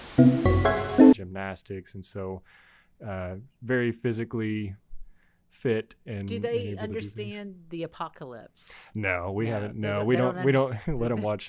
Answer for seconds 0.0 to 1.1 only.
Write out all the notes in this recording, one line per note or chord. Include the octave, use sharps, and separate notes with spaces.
C3 B3 E4
G1 F#2 F#4 C#5 B6
G#4 C#5 E5 F#5 C6 G#6
C4 D#4 A4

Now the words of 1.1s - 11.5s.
gymnastics and so uh, very physically fit and do they able to do understand the apocalypse? no we No, haven't no don't- we they don't, don't we don't let them watch